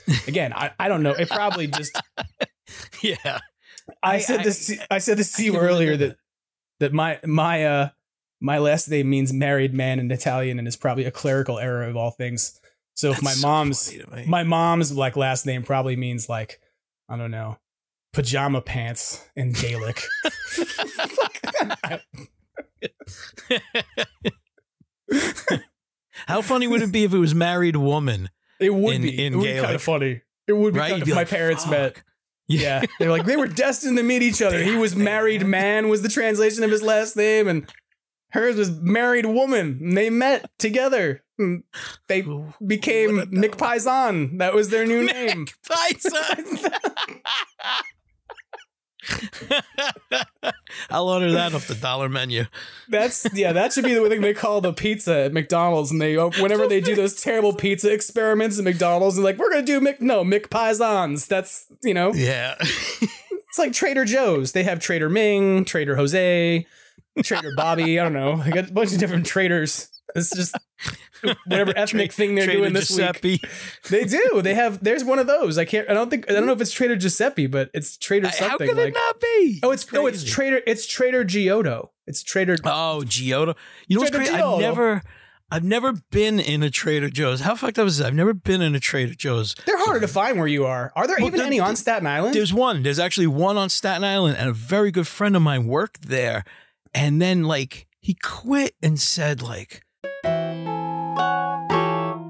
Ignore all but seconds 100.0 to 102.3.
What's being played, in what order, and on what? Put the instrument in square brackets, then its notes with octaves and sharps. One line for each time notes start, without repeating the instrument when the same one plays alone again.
[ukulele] C#5
[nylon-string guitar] E3 C4 [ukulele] F#4 E5 G5
[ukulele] A4 [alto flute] G#5
[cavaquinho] C#5 F#5
[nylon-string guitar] E3 [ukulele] F4 A#5 [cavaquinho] G4 A4 C#5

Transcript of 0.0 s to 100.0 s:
again, I, I don't know. It probably just Yeah. I, I- said I- this I said this to you earlier that that my my uh my last name means married man in Italian and is probably a clerical error of all things. So if my so mom's funny to me. my mom's like last name probably means like I don't know pajama pants in Gaelic. How funny would it be if it was married woman? It would In- be. in it would be kind Gaelic. of funny. It would be Right? kind of be my like, parents "Fuck." met. Yeah, they're like they were destined to meet each other. He was married man was the translation of his last name, and hers was married woman. And they met together. And They became What a- Mick Paisan. That was their new name. Bison. I'll order that off the dollar menu. That's yeah. That should be the thing they call the pizza at McDonald's. And they uh, whenever they do those terrible pizza experiments at McDonald's, and like we're gonna do Mick no Mick Paisans. That's you know Yeah. It's like Trader Joe's. They have Trader Ming, Trader Jose, Trader Bobby. I don't know. I got a bunch of different traders. It's just whatever ethnic thing they're Trader doing this Giuseppe. week. They do. They have. There's one of those. I can't. I don't think. I don't know if it's Trader Giuseppe, but it's Trader How something. could like, it not be? oh, it's no, it's. Trader. It's Trader Giotto. It's Trader. Oh, Giotto. You know what's Trader crazy? I've never I've never been in a Trader Joe's. How fucked up is this? I've never been in a Trader Joe's. They're harder to find where you are. Are there Well, even there- any on Staten Island? There's one. There's actually one on Staten Island, and a very good friend of mine worked there. And then like he quit and said like